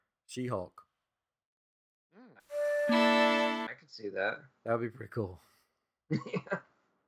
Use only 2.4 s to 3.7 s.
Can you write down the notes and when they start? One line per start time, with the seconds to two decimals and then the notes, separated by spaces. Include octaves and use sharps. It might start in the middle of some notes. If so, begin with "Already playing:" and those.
2.51 D5
2.89 A#3 D4 E4 A4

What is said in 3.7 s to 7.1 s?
I could see that. That would be pretty cool. yeah.